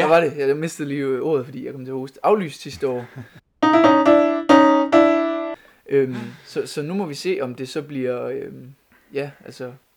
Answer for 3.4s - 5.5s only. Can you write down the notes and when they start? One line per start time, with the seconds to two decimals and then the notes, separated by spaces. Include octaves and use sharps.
3.63 D#4
3.73 E4
3.84 C#4 D#4
4.06 D4 E4
4.49 C#4 D#4
4.92 D4 E4